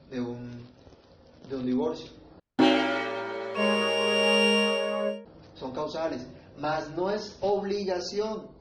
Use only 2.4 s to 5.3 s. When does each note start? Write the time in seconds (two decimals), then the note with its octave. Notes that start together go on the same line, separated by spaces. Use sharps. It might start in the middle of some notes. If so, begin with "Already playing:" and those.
2.59 A2 G3 A#3 C4 D#4 F#4
3.54 G#3 A#4 C#5 F7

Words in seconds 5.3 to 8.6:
son causales, mas no es obligación.